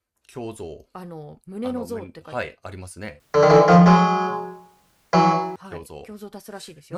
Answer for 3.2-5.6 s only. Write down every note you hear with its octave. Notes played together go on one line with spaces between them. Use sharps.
D3
D#3
D3 E3
D#3 F3
F#3 G#3
E3 F#3